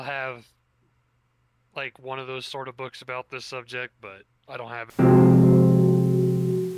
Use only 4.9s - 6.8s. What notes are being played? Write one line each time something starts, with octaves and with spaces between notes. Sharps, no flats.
C3 F3 G#3 C4 F#4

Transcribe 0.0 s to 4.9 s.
have like one of those sort of books about this subject, but I don't have